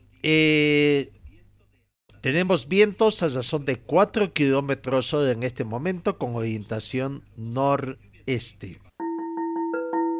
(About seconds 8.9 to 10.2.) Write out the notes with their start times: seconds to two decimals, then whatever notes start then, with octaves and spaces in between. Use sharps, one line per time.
9.00 E4
9.19 E4
9.37 E4
9.56 E4
9.74 B4
9.93 E4